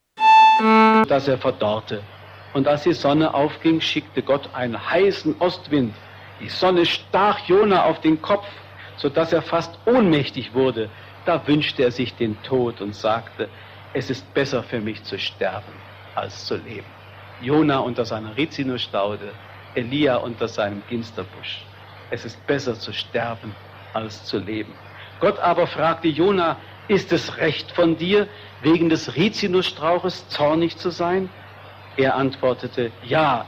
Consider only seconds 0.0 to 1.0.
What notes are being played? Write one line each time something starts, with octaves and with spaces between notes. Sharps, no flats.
A5
A3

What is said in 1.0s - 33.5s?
dass er verdorrte. Und als die Sonne aufging, schickte Gott einen heißen Ostwind. Die Sonne stach Jona auf den Kopf, so dass er fast ohnmächtig wurde. Da wünschte er sich den Tod und sagte, es ist besser für mich zu sterben, als zu leben. Jona unter seiner Rizinusstaude, Elia unter seinem Ginsterbusch. Es ist besser zu sterben, als zu leben. Gott aber fragte Jona, ist es recht von dir, wegen des Rizinusstrauches zornig zu sein? Er antwortete, ja,